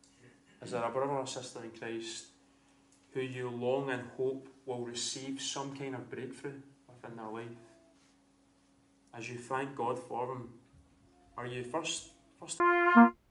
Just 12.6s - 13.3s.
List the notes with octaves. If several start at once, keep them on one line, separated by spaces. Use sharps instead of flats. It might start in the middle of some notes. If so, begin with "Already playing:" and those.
Already playing: F4
A#3